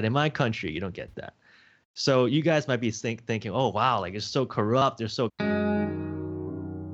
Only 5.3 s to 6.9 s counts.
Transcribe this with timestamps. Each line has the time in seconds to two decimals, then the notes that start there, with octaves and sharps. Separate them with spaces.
5.40 F#2 G#3
5.76 D#3
6.12 F#3
6.47 F#2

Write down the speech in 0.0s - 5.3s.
In my country, you don't get that. So you guys might be think, thinking, oh, wow, like it's so corrupt, they're so